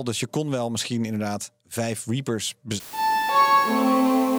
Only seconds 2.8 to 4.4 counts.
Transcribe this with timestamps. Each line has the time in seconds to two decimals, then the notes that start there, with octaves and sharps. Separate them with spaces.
2.96 A5
3.31 C#5 C#6
3.68 A3 C4